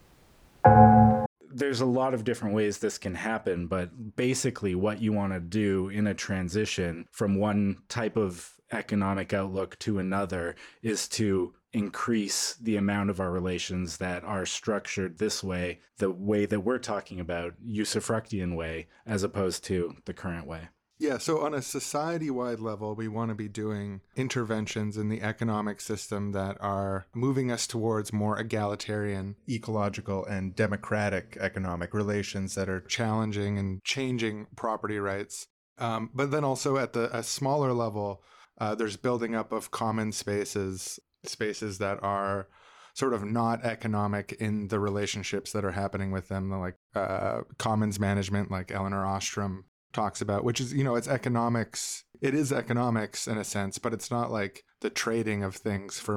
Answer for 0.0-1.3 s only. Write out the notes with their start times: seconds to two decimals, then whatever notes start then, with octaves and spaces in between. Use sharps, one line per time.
0.65 C#2 A2 A3 C5 F#5 G#5